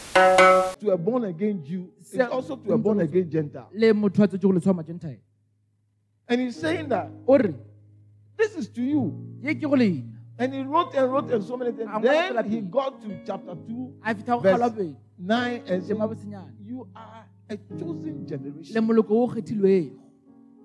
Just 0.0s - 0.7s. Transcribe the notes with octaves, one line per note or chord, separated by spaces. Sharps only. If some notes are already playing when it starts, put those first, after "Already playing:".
F#3
F#3